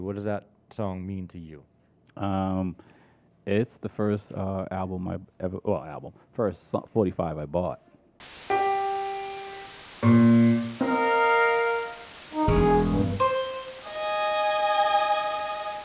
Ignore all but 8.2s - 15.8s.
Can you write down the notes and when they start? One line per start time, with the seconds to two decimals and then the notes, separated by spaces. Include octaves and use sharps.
8.50 G4
10.03 A#2
10.81 C4 A#4 D#5 F5
12.33 D#4
12.48 E1 G#4
12.85 G2
13.20 C5
13.88 D#5 G#5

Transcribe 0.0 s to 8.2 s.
What does that song mean to you? Um, it's the first uh, album I ever, well, album, first 45 I bought